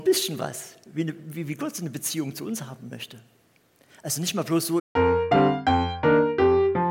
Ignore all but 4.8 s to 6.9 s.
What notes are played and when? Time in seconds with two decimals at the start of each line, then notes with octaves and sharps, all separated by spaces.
4.95 F2 A#4
5.31 D3 G3 C4 F5
5.67 F2 G5
6.03 D#3 A#3 D4 A#4
6.38 F2 G4
6.75 F3